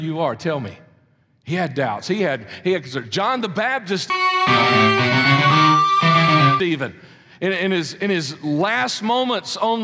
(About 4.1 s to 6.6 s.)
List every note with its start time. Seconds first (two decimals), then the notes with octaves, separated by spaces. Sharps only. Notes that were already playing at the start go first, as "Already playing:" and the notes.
Already playing: F#4
4.48 B2 G4
4.56 A#2
4.64 B2
4.74 A2
4.99 B2 F#4
5.13 C3
5.25 C#3
5.38 D3
5.50 D#3 G4
6.02 E3
6.15 E3
6.28 D#3
6.40 C#3